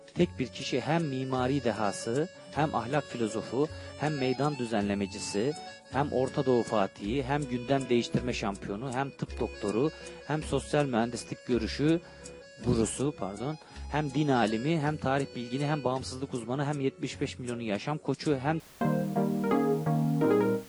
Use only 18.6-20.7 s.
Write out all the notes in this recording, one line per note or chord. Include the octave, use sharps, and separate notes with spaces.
D#3 G3 A#3 C5
D#3 G3 A#3
A#4
D#3 A#3 C#4 G#4
D#3 A#3 C#4
A#2 G3 C4 D#4 A#4
G#4
A#4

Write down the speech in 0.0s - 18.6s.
tek bir kişi hem mimari dehası, hem ahlak filozofu, hem meydan düzenlemecisi, hem Orta Doğu Fatihi, hem gündem değiştirme şampiyonu, hem tıp doktoru, hem sosyal mühendislik görüşü, gurusu pardon, hem din alimi, hem tarih bilgini, hem bağımsızlık uzmanı, hem 75 milyonun yaşam koçu, hem